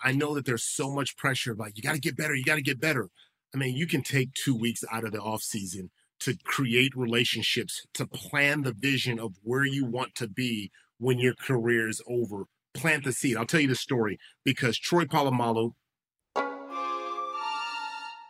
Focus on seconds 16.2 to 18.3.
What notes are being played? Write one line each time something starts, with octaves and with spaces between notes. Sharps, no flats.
C#4 B4 C#5
F4 G#4 C5 D6
A5 A#5 F6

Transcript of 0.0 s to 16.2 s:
I know that there's so much pressure. Like you got to get better, you got to get better. I mean, you can take two weeks out of the off season to create relationships, to plan the vision of where you want to be when your career is over. Plant the seed. I'll tell you the story because Troy Polamalu,